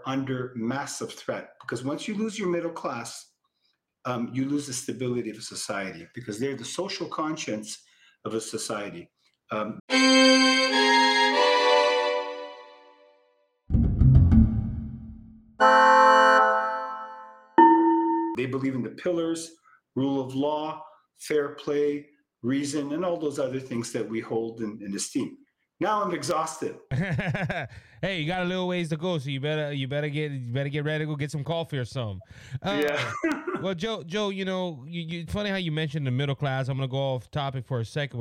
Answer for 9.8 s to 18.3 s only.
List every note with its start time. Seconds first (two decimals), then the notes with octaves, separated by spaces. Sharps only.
9.92 C4 C5 G6 C#7
10.72 C4 G#4 A#5 G#6 C7
11.35 D4 F#4 B4 D5 A5 B5
13.70 C#2 A#2
13.84 E1
14.01 C3
14.15 F2
14.31 D1
15.60 A3 C4 F#6
17.58 E4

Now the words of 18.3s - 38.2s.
they believe in the pillars, rule of law, fair play, reason, and all those other things that we hold in, in esteem. Now I'm exhausted. hey, you got a little ways to go, so you better you better get you better get ready to go get some coffee or something. Uh, Yeah. well, Joe, Joe, you know, you, you, it's funny how you mentioned the middle class. I'm gonna go off topic for a second